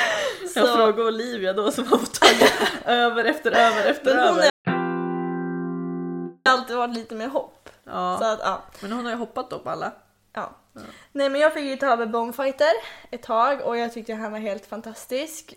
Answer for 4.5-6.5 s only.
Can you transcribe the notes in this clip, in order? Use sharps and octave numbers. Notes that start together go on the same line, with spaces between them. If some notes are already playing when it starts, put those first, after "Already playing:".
F3 A3 C4 F4 G4 B4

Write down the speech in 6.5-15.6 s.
har alltid varit lite mer hopp. Ja. Så att, ja. Men hon har ju hoppat då på alla. Ja. Nej men jag fick ju ta över Bombfighter ett tag och jag tyckte han var helt fantastisk.